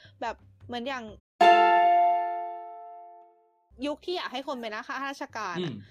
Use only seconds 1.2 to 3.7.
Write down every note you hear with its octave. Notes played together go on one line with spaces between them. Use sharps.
F4 A4 F5 A5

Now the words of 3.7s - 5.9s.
ยุคที่อยากให้คนเป็นนักข้าราชการอืมอะ